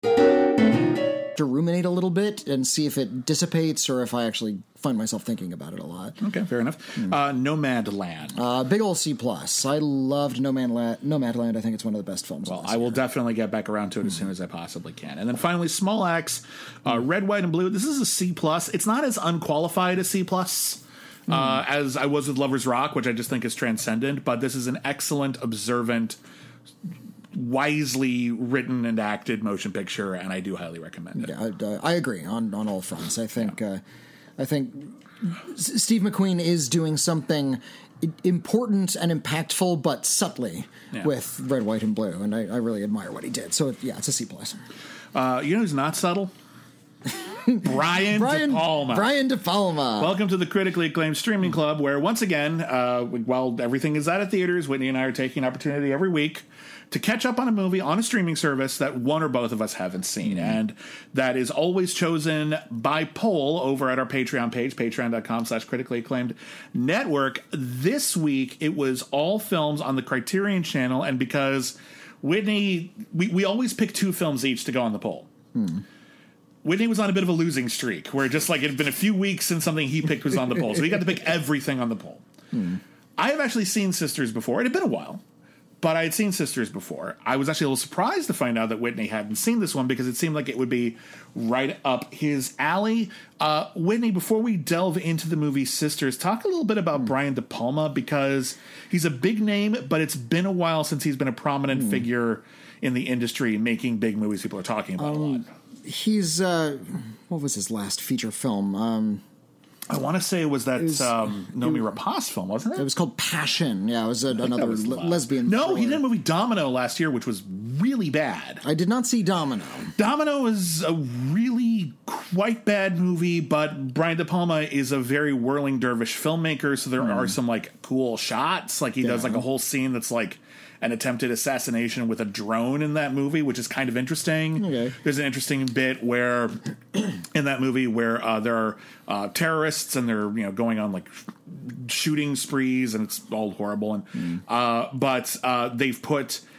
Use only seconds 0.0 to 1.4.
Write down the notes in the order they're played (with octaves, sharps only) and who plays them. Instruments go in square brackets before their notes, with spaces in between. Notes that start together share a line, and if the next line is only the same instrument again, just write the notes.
[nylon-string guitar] G#4 A#4 F5 G5
C4 D4 F#4 G4 A#4 C#5
A3 C4 C#4 A4 B4 E5
C3 D#3 F3 D#4 F4
C#5 D5 E5